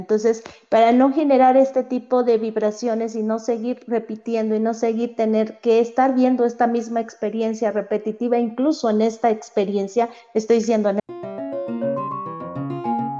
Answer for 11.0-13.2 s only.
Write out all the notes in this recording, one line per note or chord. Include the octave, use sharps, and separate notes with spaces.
F4
G3 E5
C#4 E5
F4 C#5
A#3 E4
C#3 C#5
G3 C6
G3 C#6
E3
F2
C#3
F4
A#3 G#5
C#3